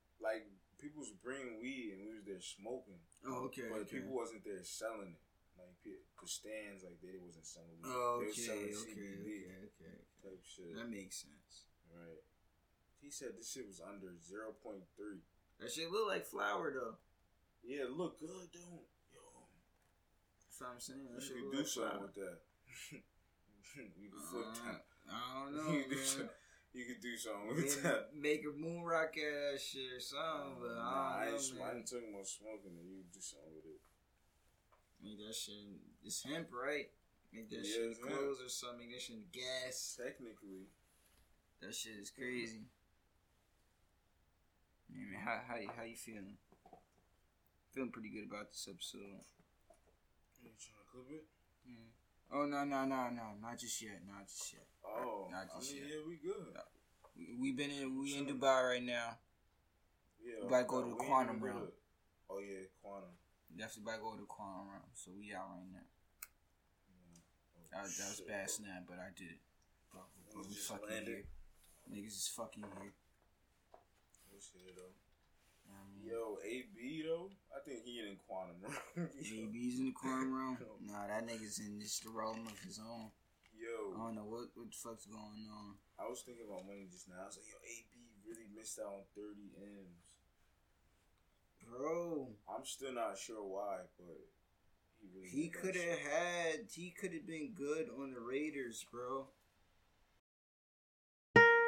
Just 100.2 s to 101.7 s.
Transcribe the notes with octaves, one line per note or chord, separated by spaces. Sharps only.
A#4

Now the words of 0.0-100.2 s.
Like people was bringing weed, and we was there smoking. oh, okay, but okay. people wasn't there selling it. Like the stands, like they wasn't selling weed. Oh, they okay, selling okay, CBD okay, okay. type shit. That makes sense. Right. He said this shit was under 0.3. That shit look like flower though. Yeah, it look good, don't Yo, That's what I'm saying. That you shit look do like something flower. with that. you could flip Uh, that. I don't know, you, could do man. some, you could do something with Maybe that. make a moon rock that shit or something, but nah, I I don't ain't, know, I man. ain't talking about smoking it. You could do something with it. Make that shit. It's hemp, right? Make that Yeah, shit hemp. clothes or something. Make that shit gas. Technically, That shit is crazy. I mean, how how you how you feeling? Feeling pretty good about this episode. you trying to clip it? Oh no no no no not just yet not just yet. Oh, I mean, yeah, we good. We, been in we in Dubai right now. Yeah, We about to go to the quantum realm. Oh yeah, quantum. Definitely about to go to the quantum realm. So we out right now. Oh, That, was- that was bad snap, but I did it. Bro, bro, We fucking landed. here. Niggas is fucking here. What's it though? You know I mean? Yo, AB though, I think he in quantum. Room. AB's in the quantum realm. Nah, that nigga's in just the realm of his own. I don't know what what the fuck's going on. I was thinking about money just now. I was like, yo, AB really missed out on 30 M's. Bro, I'm still not sure why, but he really he could have had, he could have been good on the Raiders, bro.